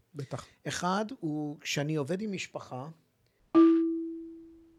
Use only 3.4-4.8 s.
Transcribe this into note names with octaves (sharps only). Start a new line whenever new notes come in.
E4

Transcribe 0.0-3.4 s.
בטח. אחד הוא, כשאני עובד עם משפחה,